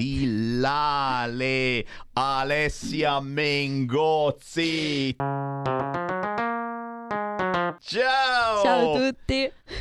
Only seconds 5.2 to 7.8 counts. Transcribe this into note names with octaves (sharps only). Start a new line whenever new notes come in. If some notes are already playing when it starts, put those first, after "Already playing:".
Already playing: C#3
C3
C#3
F3
F#3
G#3
A#3
G#3
F#3
F3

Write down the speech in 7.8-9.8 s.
Ciao! Ciao a tutti.